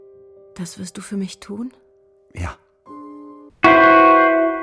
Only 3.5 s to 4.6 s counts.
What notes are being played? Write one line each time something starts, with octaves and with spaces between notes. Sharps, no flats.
E4 F#4 B4 C5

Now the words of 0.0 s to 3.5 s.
Das wirst du für mich tun? Ja.